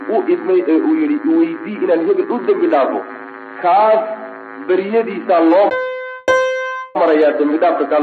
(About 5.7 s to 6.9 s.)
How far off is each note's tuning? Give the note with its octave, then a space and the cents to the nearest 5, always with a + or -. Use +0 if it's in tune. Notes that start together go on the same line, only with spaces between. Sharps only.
C5 -40
C5 -20